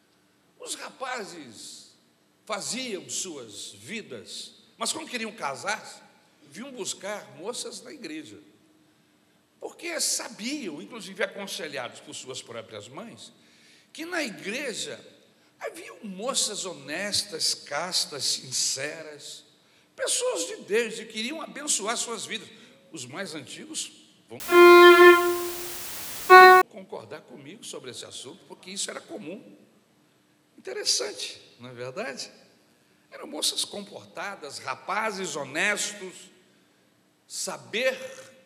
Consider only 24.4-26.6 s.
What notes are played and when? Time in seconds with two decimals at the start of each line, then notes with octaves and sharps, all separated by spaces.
24.50 F4
26.30 F#4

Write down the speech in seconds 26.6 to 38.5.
concordar comigo sobre esse assunto, porque isso era comum. Interessante, não é verdade? Eram moças comportadas, rapazes honestos. Saber